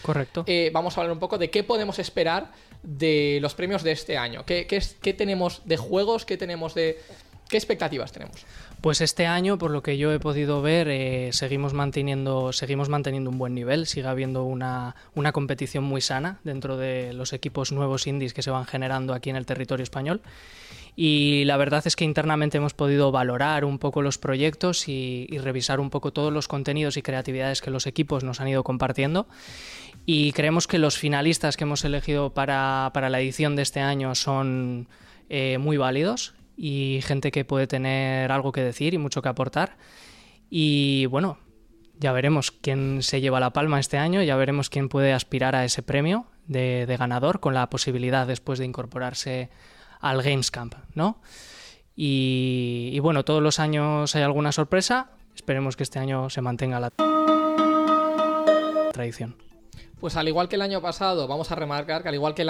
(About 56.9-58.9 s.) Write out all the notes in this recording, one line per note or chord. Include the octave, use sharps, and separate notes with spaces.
D#4
D#4
D#4
D#4
D#4
D#5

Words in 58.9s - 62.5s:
tradición. Pues al igual que el año pasado, vamos a remarcar que al igual que el